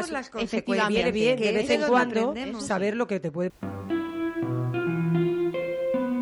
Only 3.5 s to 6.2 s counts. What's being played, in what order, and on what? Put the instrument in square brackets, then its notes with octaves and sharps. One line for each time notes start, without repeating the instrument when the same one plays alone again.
[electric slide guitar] G2
E4
B2
F4
E3
F4
C5
B3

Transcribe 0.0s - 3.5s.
Así- las consecuencias. viene bien de vez en cuando saber lo que te puede